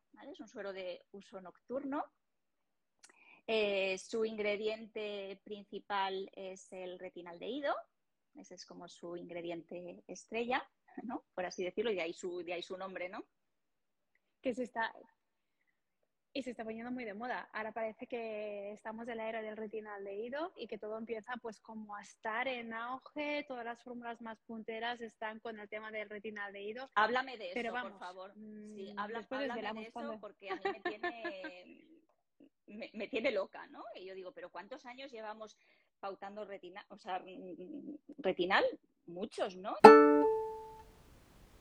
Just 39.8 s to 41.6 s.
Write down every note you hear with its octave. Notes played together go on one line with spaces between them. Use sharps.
D4 A4 A5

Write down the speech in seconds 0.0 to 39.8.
¿vale? Es un suero de uso nocturno eh, su ingrediente principal es el retinaldehído, Ese es como su ingrediente estrella, ¿no? Por así decirlo, y de ahí su, de ahí su nombre, ¿no? Que se está, y se está poniendo muy de moda. Ahora parece que estamos en la era del retinaldehído y que todo empieza pues como a estar en auge, todas las fórmulas más punteras están con el tema del retinaldehído. Háblame de eso, por favor. Sí, mm, háblame de eso porque a mí me tiene, me, tiene loca, ¿no? Y yo digo, pero ¿cuántos años llevamos pautando retinal? O sea, mm, retinal, muchos, ¿no?